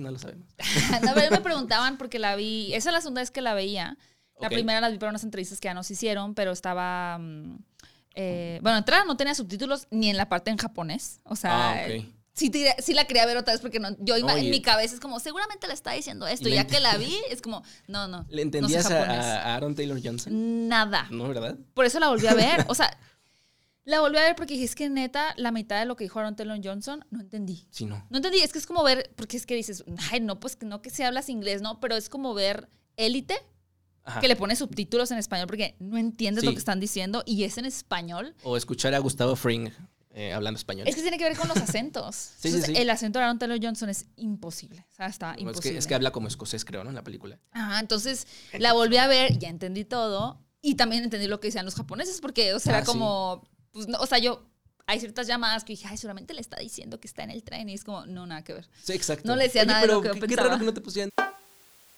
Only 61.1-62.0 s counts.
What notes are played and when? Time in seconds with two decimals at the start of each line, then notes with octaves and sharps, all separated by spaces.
61.18 G4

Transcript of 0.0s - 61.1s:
no lo sabemos. no, pero me preguntaban porque la vi. Esa es la segunda vez que la veía. La primera la vi para unas entrevistas que ya nos hicieron, pero estaba. mm, eh, bueno, entrada no tenía subtítulos ni en la parte en japonés. O sea. Ah. Sí, te- sí la quería ver otra vez porque no, yo Oye. en mi cabeza es como, seguramente le está diciendo esto. ¿Y ya que la vi, es como, no, no. ¿Le no sé entendías a- Aaron Taylor Johnson? Nada. No, ¿verdad? Por eso la volví a ver. O sea, la volví a ver porque dije, es que neta, la mitad de lo que dijo Aaron Taylor Johnson, no entendí. Sí, no. No entendí, es que es como ver, porque es que dices, ay, no, pues no que si hablas inglés, no, pero es como ver élite, Ajá. que le pone subtítulos en español porque no entiendes lo que están diciendo y es en español. O escuchar a Gustavo Fring eh, hablando español. Es que tiene que ver con los acentos. Sí, sí, Entonces, sí. El acento de Aaron Taylor Johnson es imposible. O sea, está No, es, imposible. que, es que habla como escocés, creo, ¿no? En la película. Ajá, entonces la volví a ver, ya entendí todo y también entendí lo que decían los japoneses porque, o sea, Ah, era como, pues, no, o sea, yo, hay ciertas llamadas que dije, ay, seguramente le está diciendo que está en el tren y es como, no, nada que ver. Sí, exacto. No le decía nada de pero lo que yo qué, raro que no te pusieran